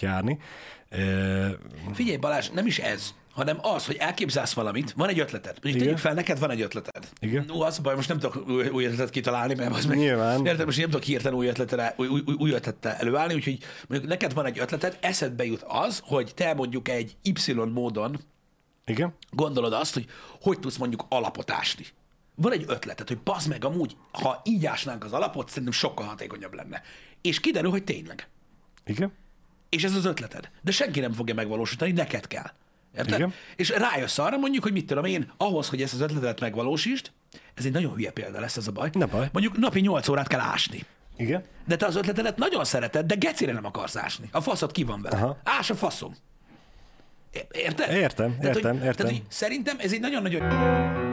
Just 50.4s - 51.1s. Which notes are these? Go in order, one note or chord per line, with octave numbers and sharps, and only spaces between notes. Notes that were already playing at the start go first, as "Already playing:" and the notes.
Already playing: E2 B2
C4
B3
B2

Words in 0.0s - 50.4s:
járni. Figyelj Balázs, nem is ez, hanem az, hogy elképzelsz valamit, van egy ötleted. Mondjuk tegyük fel, neked van egy ötleted. Igen. No, az baj, most nem tudok új, új ötletet kitalálni, mert az meg... Nyilván. Érted, most nem tudok hirtelen új ötletre, új, új, új ötlettel előállni, úgyhogy mondjuk neked van egy ötleted, eszedbe jut az, hogy te mondjuk egy Y módon igen? gondolod azt, hogy hogy tudsz mondjuk alapot ásni. Van egy ötleted, hogy bazd meg, amúgy, ha így ásnánk az alapot, szerintem sokkal hatékonyabb lenne. És kiderül, hogy tényleg. Igen? És ez az ötleted. De senki nem fogja megvalósítani, neked kell. Érted? Igen. És rájössz arra mondjuk, hogy mit tudom én, ahhoz, hogy ezt az ötletet megvalósítsd, ez egy nagyon hülye példa lesz ez a baj. Ne baj. Mondjuk napi 8 órát kell ásni. Igen? De te az ötletedet nagyon szereted, de gecire nem akarsz ásni. A faszod ki van vele. Aha. Ás a faszom. Érted? Értem, tehát, értem, hogy, értem. Tehát, hogy szerintem ez egy nagyon-nagyon